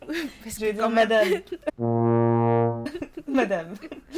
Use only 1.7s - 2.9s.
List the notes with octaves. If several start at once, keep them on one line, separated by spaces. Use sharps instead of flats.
A#2